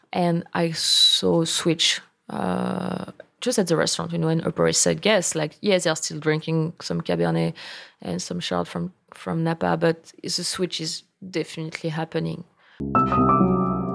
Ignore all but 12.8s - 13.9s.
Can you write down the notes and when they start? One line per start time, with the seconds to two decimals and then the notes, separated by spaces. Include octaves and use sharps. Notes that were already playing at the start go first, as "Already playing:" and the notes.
Already playing: C#2
12.95 C2 E6
13.12 D#6
13.17 C2
13.29 D6
13.40 F#3